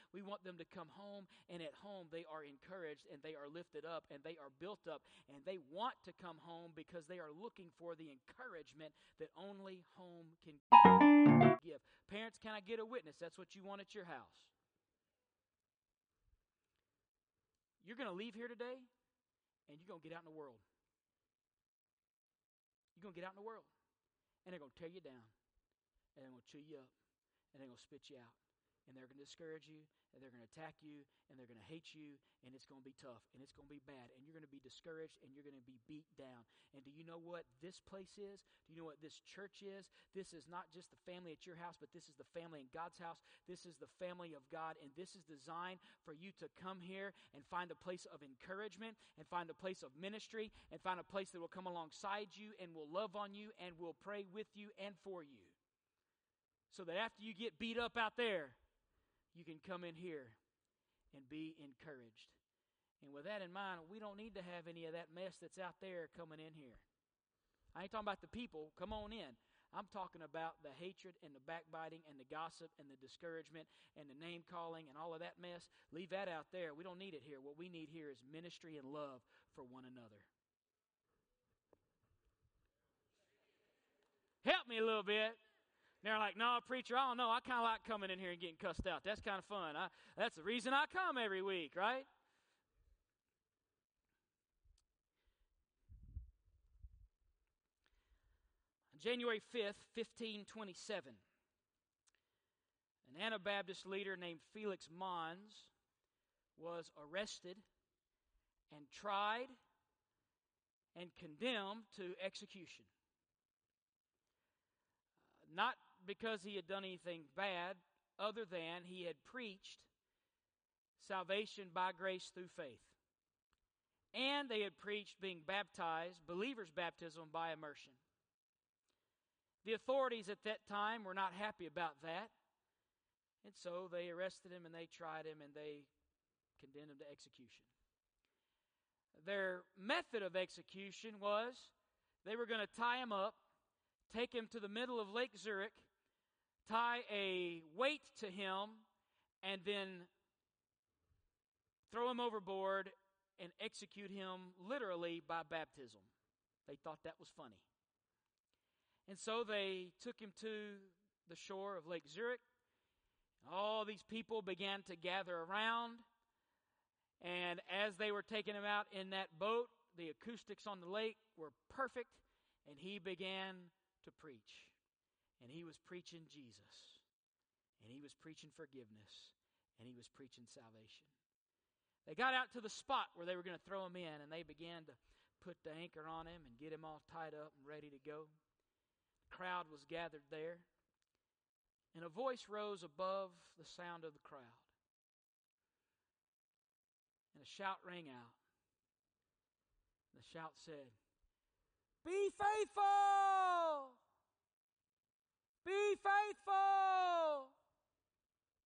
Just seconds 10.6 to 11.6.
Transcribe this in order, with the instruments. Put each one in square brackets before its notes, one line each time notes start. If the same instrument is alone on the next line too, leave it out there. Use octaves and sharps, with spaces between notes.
[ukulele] G#5 A#5 B5
[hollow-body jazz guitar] F#2 A#4
D4
[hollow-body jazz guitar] D2 A#2 [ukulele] D4
[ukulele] E4 F#4 F5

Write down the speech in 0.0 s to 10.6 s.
we want them to come home, and at home they are encouraged and they are lifted up and they are built up, and they want to come home because they are looking for the encouragement that only home can